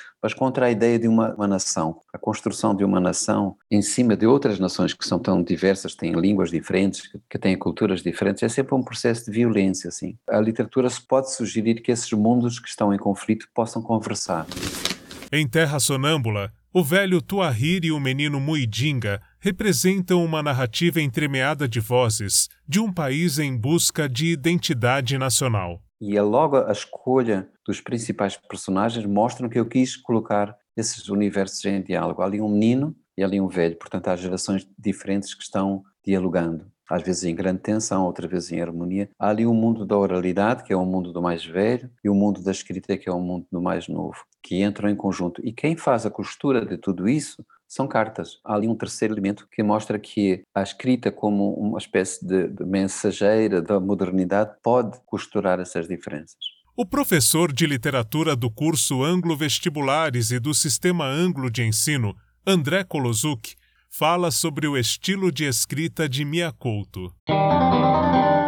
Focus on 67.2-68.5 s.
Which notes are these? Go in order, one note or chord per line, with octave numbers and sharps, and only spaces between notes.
D#3 G3
F2 D4
C4
D#3 G3 B3
C4
F2 D#4
D4
D#3 G3 C4
D4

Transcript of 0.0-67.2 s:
mas contra a ideia de uma, uma nação. A construção de uma nação em cima de outras nações que são tão diversas, têm línguas diferentes, que têm culturas diferentes, é sempre um processo de violência. Assim. A literatura pode sugerir que esses mundos que estão em conflito possam conversar. Em Terra Sonâmbula, o velho Tuahir e o menino Muidinga representam uma narrativa entremeada de vozes de um país em busca de identidade nacional. E é logo a escolha dos principais personagens mostram que eu quis colocar esses universos em diálogo. Ali um menino e ali um velho, portanto há gerações diferentes que estão dialogando às vezes em grande tensão, outras vezes em harmonia. Há ali o mundo da oralidade, que é o mundo do mais velho, e o mundo da escrita, que é o mundo do mais novo, que entram em conjunto. E quem faz a costura de tudo isso são cartas. Há ali um terceiro elemento que mostra que a escrita, como uma espécie de, de mensageira da modernidade, pode costurar essas diferenças. O professor de literatura do curso Anglo Vestibulares e do Sistema Anglo de Ensino, André Kolozuki, fala sobre o estilo de escrita de Mia Couto.